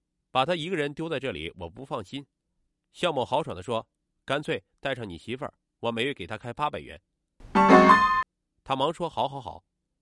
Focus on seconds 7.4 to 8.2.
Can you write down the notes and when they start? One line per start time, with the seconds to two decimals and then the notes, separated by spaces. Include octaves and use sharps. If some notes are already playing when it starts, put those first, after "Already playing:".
7.55 G3 A5 C#6
7.69 F#2 G#3 C4 F#4 C#6 A6
7.89 C6 D#6 A6